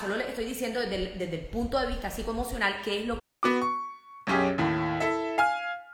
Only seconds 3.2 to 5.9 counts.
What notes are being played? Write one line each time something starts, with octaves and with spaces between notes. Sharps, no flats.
B3 F#4 D6
C#6
B1 F#2 C#4 G4 G#4
D#2 A2
E4 A4 E5
F5 G#5 F6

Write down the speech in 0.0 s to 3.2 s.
Solo le estoy diciendo desde el, desde el punto de vista psicoemocional qué es lo